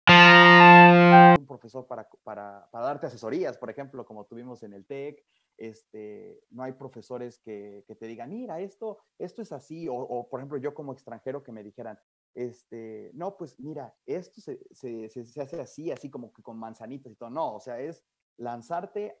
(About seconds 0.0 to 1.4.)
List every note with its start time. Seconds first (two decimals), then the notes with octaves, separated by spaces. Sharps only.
0.09 F3 A5
0.26 A#5
0.44 A#5
0.60 A5
1.12 G5